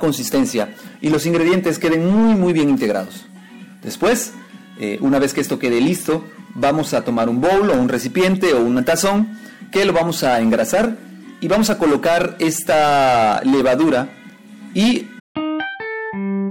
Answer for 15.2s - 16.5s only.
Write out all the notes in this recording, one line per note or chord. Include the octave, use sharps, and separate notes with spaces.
D#4
G5
A4
G3